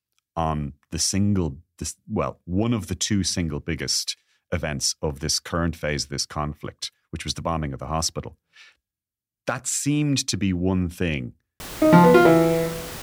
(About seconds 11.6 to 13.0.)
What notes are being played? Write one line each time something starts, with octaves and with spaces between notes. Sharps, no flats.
D#4
F3
B3
F4
E3